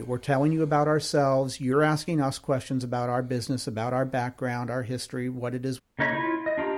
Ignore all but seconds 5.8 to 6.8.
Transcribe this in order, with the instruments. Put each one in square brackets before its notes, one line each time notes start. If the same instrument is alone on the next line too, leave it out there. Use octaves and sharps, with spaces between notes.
[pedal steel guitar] C#3 A#3 D#4 C#5 B5
E4 F4
D#5
D4 F4 G4 A#5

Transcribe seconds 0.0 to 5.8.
We're telling you about ourselves. You're asking us questions about our business, about our background, our history, what it is